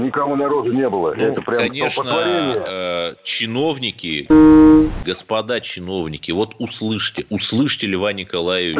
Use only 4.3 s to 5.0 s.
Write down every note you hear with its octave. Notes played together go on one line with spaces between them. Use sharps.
D#3